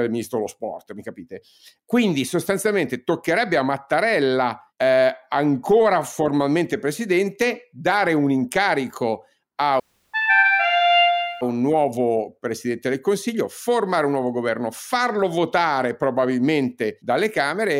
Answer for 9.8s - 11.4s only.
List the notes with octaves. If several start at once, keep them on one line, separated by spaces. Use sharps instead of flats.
A5
G5
G5
F5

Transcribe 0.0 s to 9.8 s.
del Ministro dello Sport, mi capite? Quindi sostanzialmente toccherebbe a Mattarella, eh, ancora formalmente Presidente, dare un incarico a